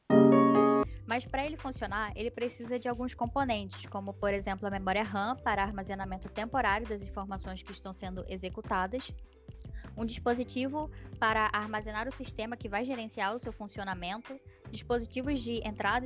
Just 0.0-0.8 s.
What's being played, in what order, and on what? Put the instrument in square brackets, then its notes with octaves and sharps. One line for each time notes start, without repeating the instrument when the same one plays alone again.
[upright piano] C#3 G3 A#3 [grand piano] D#5
[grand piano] C#5
G#4